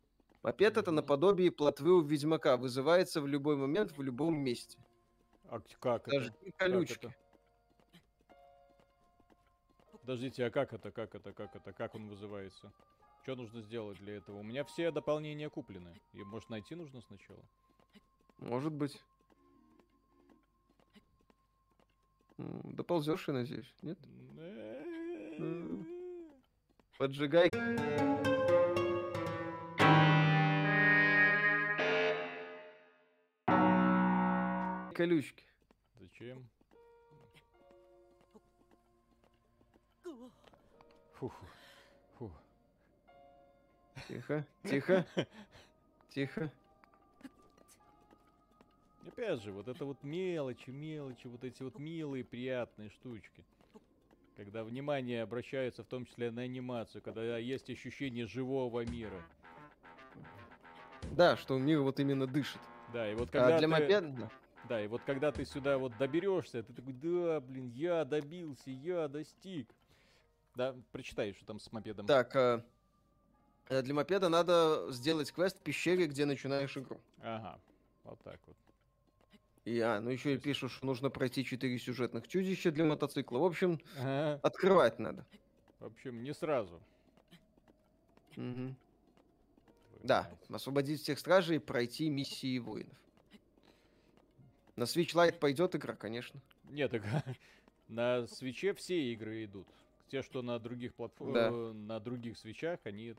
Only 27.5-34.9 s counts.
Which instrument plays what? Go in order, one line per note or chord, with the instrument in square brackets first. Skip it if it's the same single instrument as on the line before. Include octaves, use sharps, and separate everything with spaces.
[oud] A#3
D3
C#4
C5
F3
C#5
E3
E3
[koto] D#3 C#4 E4 [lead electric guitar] D4 G4
[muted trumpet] G#3
[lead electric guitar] A4 D#5
[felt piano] B1 F#3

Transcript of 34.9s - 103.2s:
колючки. Зачем? Фух. Фух. Тихо, тихо, тихо. Опять же, вот это вот мелочи, мелочи, вот эти вот милые, приятные штучки. Когда внимание обращается в том числе на анимацию, когда есть ощущение живого мира. Да, что мир вот именно дышит. Да, и вот когда А для ты... мопеда... Да, и вот когда ты сюда вот доберешься, ты такой, да, блин, я добился, я достиг. Да, прочитай, что там с мопедом. Так, э, э, для мопеда надо сделать квест в пещере, где начинаешь игру. Ага, вот так вот. И, а, ну еще и пишут, что нужно пройти 4 сюжетных чудища для мотоцикла. В общем, Ага. открывать надо. В общем, не сразу. Мгм. Да, освободить всех стражей и пройти миссии воинов. На Switch Lite пойдет игра, конечно. Нет, так на свече все игры идут. Те, что на других платформах, Да. на других свечах, они